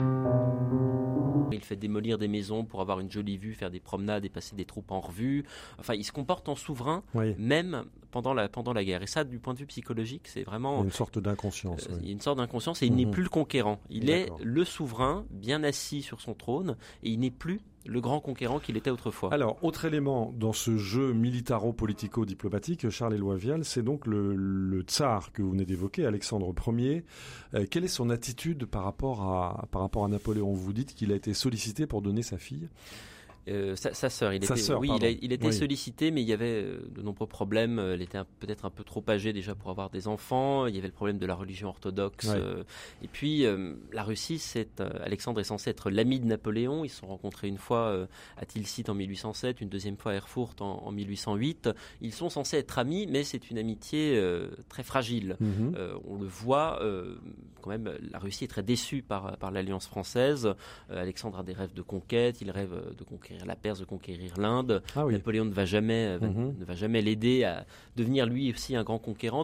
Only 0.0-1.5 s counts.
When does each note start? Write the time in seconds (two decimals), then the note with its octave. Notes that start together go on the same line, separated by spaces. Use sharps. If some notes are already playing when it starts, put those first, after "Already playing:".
Already playing: C3
0.25 B2
0.71 C3
1.16 D3
1.25 C#3
1.35 D3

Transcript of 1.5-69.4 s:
Il fait démolir des maisons pour avoir une jolie vue, faire des promenades et passer des troupes en revue. Enfin, il se comporte en souverain, Oui. même pendant la pendant la guerre. Et ça, du point de vue psychologique, c'est vraiment une sorte d'inconscience. euh, oui. il y a une sorte d'inconscience et il n'est Mhm. plus le conquérant. Il est le souverain, bien assis sur son trône, et il n'est plus le grand conquérant qu'il était autrefois. Alors, autre élément dans ce jeu militaro-politico-diplomatique, Charles Éloi Vial, c'est donc le, le tsar que vous venez d'évoquer, Alexandre Ier. Euh, quelle est son attitude par rapport à par rapport à Napoléon? Vous dites qu'il a été sollicité pour donner sa fille. Euh, sa, sa sœur, il Sa était, sœur, oui, il, a- il était Oui. sollicité, mais il y avait euh, de nombreux problèmes. Euh, Elle était peut-être un peu trop âgée déjà pour avoir des enfants. Il y avait le problème de la religion orthodoxe. Ouais. euh, et puis, euh, la Russie, c'est euh, Alexandre est censé être l'ami de Napoléon. Ils se sont rencontrés une fois euh, à Tilsit en 1807, une deuxième fois à Erfurt en, en 1808. Ils sont censés être amis, mais c'est une amitié euh, très fragile. Euh, on le voit, euh, quand même, la Russie est très déçue par, par l'alliance française. Euh, Alexandre a des rêves de conquête, il rêve de conquérir la Perse, de conquérir l'Inde. Ah oui. Napoléon ne va jamais, euh, va- Mhm. ne va jamais l'aider à devenir lui aussi un grand conquérant.